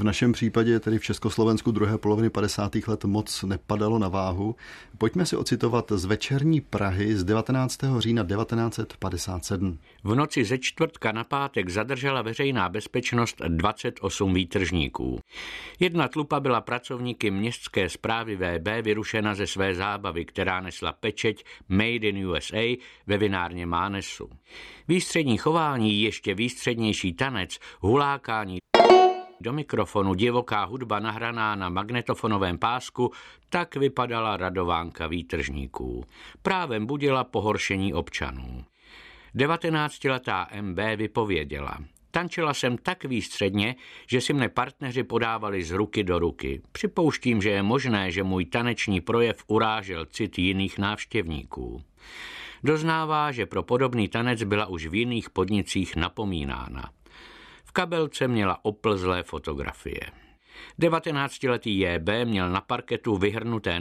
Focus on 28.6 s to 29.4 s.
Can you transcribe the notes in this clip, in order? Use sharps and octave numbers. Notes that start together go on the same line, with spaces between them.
A#4
F5
A#4
F#4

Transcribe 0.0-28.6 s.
našem případě, tedy v Československu druhé poloviny 50. let, moc nepadalo na váhu. Pojďme si ocitovat z večerní Prahy z 19. října 1957. V noci ze čtvrtka na pátek zadržela veřejná bezpečnost 28 výtržníků. Jedna tlupa byla pracovníky městské zprávy VB vyrušena ze své zábavy, která nesla pečeť Made in USA ve vinárně Mánesu. Výstřední chování, ještě výstřednější tanec, hulákání